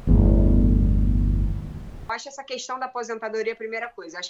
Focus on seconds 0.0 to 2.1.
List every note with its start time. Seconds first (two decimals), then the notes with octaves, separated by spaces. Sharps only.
0.07 G1 E2 A2